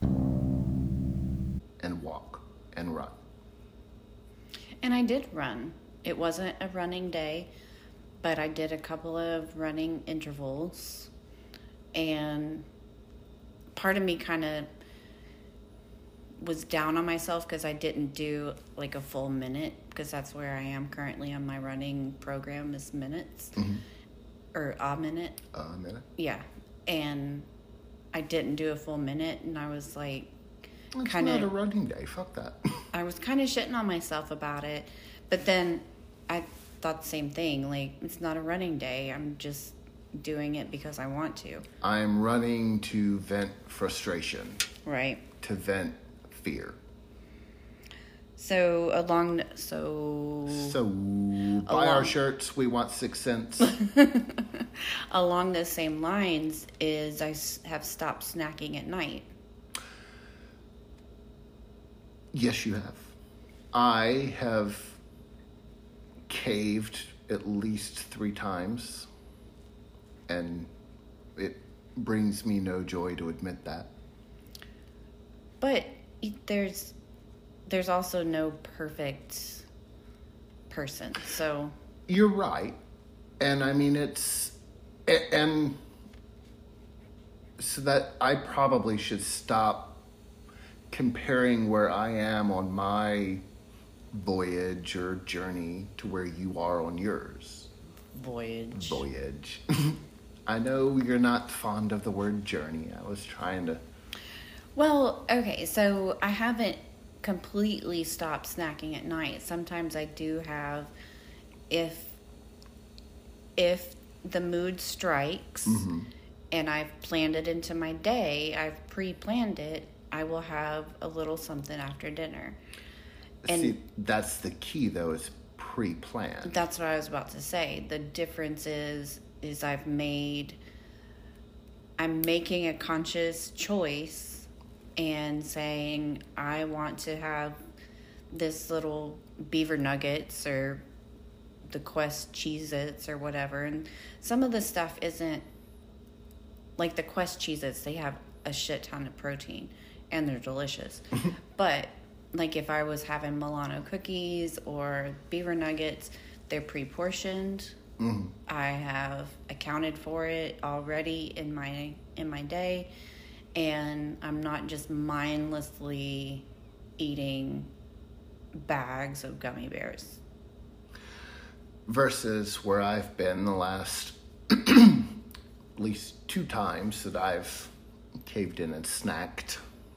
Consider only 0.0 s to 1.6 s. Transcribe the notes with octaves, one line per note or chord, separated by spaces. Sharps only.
D1 C2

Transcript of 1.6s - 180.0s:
and walk and run. And I did run. It wasn't a running day, but I did a couple of running intervals. And part of me kind of was down on myself because I didn't do like a full minute because that's where I am currently on my running program is minutes mm-hmm. or a minute. A minute. Yeah. And I didn't do a full minute and I was like kind not a running day. Fuck that. I was kind of shitting on myself about it. But then I thought the same thing. Like, it's not a running day. I'm just doing it because I want to. I'm running to vent frustration, Right. to vent fear. So, along, so, So buy our shirts. We want six cents. along those same lines is I have stopped snacking at night. yes, you have. I have caved at least three times, and it brings me no joy to admit that. But there's, there's also no perfect person. So, You're right. And I mean, it's, and so that I probably should stop comparing where I am on my voyage or journey to where you are on yours. Voyage. Voyage. I know you're not fond of the word journey. I was trying to. Well, okay, so I haven't completely stop snacking at night. Sometimes I do have if if the mood strikes mm-hmm. and I've planned it into my day, I've pre-planned it, I will have a little something after dinner. And See, that's the key, though, is pre planned. that's what I was about to say. The difference is is I've made I'm making a conscious choice and saying I want to have this little beaver nuggets or the quest cheez its or whatever. And some of the stuff isn't like the quest cheez its they have a shit ton of protein and they're delicious. But like if i was having milano cookies or beaver nuggets they're pre-portioned. Mm-hmm. I have accounted for it already in my in my day and i'm not just mindlessly eating bags of gummy bears versus where I've been the last at least two times that I've caved in and snacked